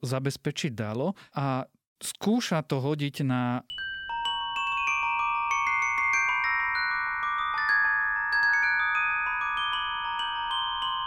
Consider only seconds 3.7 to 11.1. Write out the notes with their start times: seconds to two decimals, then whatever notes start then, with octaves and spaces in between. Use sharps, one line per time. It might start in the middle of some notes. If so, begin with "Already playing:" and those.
Already playing: F#7
3.78 G6
3.94 G6
4.09 A#5
4.25 C#6 F#7
4.41 C#6
4.56 C#6 E7
4.67 E7
4.72 C#6
4.77 D#7
4.87 D6 D7
5.03 A#5
5.19 D6
5.35 A#5
5.51 C#6 C#7
5.67 F#6 C7
5.82 C#6 C#7
5.98 C#6 C7
6.13 G6 D7
6.29 B5
6.44 E6 A#6
6.60 B5
6.75 F#6
6.91 D6
7.07 A5
7.23 D6
7.38 D#6
7.54 A5 A6
7.69 A5 G#6
7.85 A5
8.01 D6
8.16 A#5
8.32 A#5 G#6
8.43 G#6
8.48 F#6
8.53 C#7
8.63 F#6 D7
8.80 D#6
8.95 D#6 D#7
9.10 A5
9.26 B5
9.41 D6
9.57 D6 G7
9.72 B5 F#7
9.88 A#5
10.05 A#5
10.19 G6 F#7
10.35 A#5
10.50 C6 G7
10.67 C6
10.82 C6 F#7